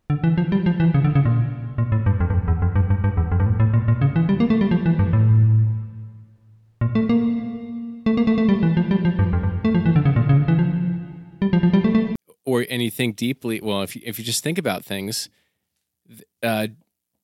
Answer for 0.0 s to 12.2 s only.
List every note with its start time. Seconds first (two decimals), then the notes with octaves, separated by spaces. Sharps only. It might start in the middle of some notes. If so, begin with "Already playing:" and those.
0.10 D3
0.24 E3
0.38 F3
0.52 G3
0.66 F3
0.80 E3
0.94 C#3
1.04 D3
1.15 C#3
1.25 A#2
1.78 A#2
1.92 A2
2.06 G2
2.20 F2
2.30 G2
2.34 F2
2.48 E2
2.62 F2
2.76 G2
2.90 G2
3.04 G2
3.17 E2
3.32 F2
3.40 G2
3.46 A2
3.60 A2
3.74 A#2
3.88 A#2
4.01 C#3
4.16 E3
4.29 G3
4.40 A#3
4.50 A3
4.61 G3
4.71 F3
4.86 E3
4.99 G2
5.13 A2
6.81 A#2
6.95 A3
7.09 A#3
8.06 A3
8.17 A#3
8.27 A3
8.38 A3
8.49 G3
8.63 E3
8.77 F3
8.91 G3
9.05 F3
9.19 G2
9.33 F2
9.43 G2
9.65 A3
9.75 F3
9.86 E3
9.96 D3
10.05 C#3
10.16 A#2
10.29 C#3
10.38 D3
10.48 E3
10.59 F3
11.42 G3
11.53 F3
11.63 F3
11.73 G3
11.84 A3
11.95 A3